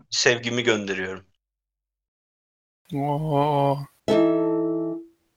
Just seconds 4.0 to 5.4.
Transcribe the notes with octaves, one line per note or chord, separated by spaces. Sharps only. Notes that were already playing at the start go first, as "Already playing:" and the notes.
E3 D#4 A4 E5